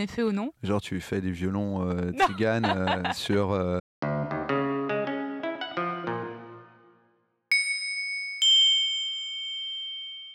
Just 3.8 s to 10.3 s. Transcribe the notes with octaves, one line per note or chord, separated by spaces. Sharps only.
D2
D#2
C#3
G#3
C#4
E4
F#5
F3
A#2
C#7
G7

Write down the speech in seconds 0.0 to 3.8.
effet ou non. Genre, tu fais des violons euh, tziganes sur